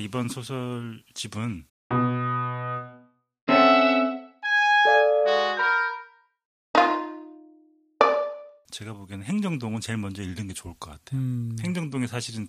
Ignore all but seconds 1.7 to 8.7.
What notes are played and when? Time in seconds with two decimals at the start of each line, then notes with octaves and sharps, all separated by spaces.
1.91 B2
3.49 C4 C#4 A4 E5 F#5
4.42 G#5
4.85 A4 D5 F5
5.24 G#3 F#4
5.57 A#4 B5 G6
6.75 D#4 F4
8.01 D5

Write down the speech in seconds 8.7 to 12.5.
제가 보기에는 행정동은 제일 먼저 읽는 게 좋을 것 같아요. 음. 행정동에 사실은